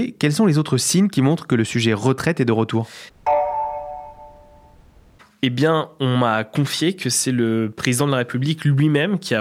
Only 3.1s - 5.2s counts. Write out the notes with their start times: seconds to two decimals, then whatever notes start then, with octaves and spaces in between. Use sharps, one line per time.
3.26 D5 F#5 A5 A#5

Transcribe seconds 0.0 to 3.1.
Quels sont les autres signes qui montrent que le sujet retraite est de retour?